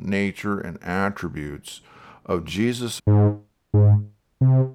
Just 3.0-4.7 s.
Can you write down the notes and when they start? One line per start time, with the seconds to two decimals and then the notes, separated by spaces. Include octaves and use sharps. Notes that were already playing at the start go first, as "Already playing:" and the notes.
3.07 G#2
3.74 G#2
4.41 C3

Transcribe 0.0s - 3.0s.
nature, and attributes of Jesus